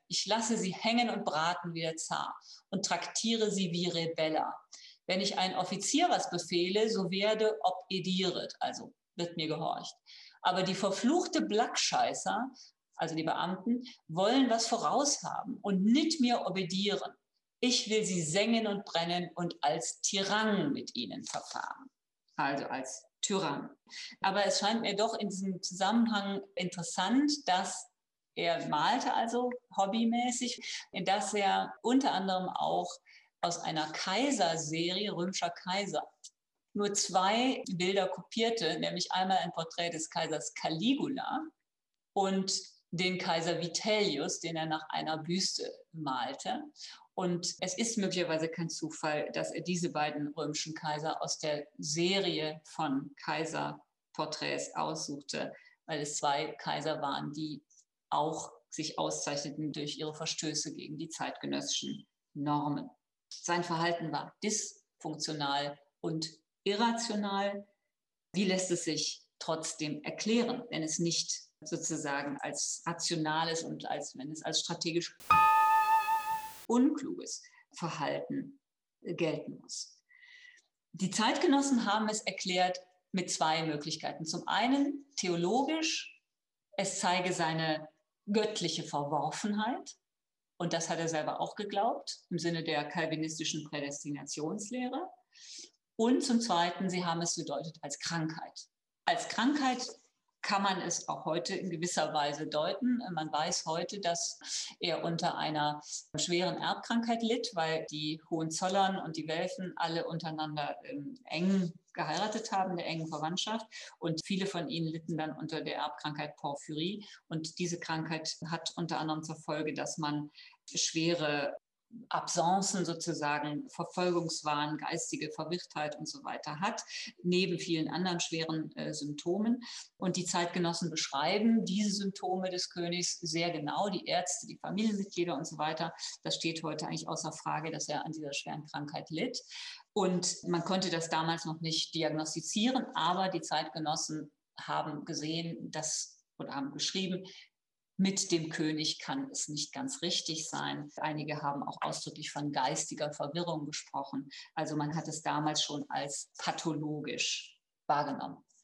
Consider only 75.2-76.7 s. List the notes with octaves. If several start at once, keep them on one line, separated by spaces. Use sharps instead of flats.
A5 D#6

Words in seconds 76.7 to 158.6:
unkluges Verhalten gelten muss? Die Zeitgenossen haben es erklärt mit zwei Möglichkeiten. Zum einen theologisch, es zeige seine göttliche Verworfenheit. Und das hat er selber auch geglaubt, im Sinne der kalvinistischen Prädestinationslehre. Und zum Zweiten, sie haben es gedeutet als Krankheit. Als Krankheit kann man es auch heute in gewisser Weise deuten. Man weiß heute, dass er unter einer schweren Erbkrankheit litt, weil die Hohenzollern und die Welfen alle untereinander ähm, eng geheiratet haben, der engen Verwandtschaft. Und viele von ihnen litten dann unter der Erbkrankheit Porphyrie. Und diese Krankheit hat unter anderem zur Folge, dass man schwere Absenzen sozusagen, Verfolgungswahn, geistige Verwirrtheit und so weiter hat, neben vielen anderen schweren äh, Symptomen. Und die Zeitgenossen beschreiben diese Symptome des Königs sehr genau, die Ärzte, die Familienmitglieder und so weiter. Das steht heute eigentlich außer Frage, dass er an dieser schweren Krankheit litt. Und man konnte das damals noch nicht diagnostizieren, aber die Zeitgenossen haben gesehen, dass oder haben geschrieben, mit dem König kann es nicht ganz richtig sein. Einige haben auch ausdrücklich von geistiger Verwirrung gesprochen. Also man hat es damals schon als pathologisch wahrgenommen.